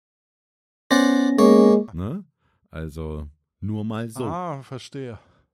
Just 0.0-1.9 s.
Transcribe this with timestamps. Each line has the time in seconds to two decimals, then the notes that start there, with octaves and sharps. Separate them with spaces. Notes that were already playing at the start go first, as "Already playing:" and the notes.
0.91 B3 C#4 C5 D5 F#5 A#6
1.39 G#3 A#3 C#5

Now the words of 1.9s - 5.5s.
an diesen, ne? Also nur mal so. Ah, verstehe.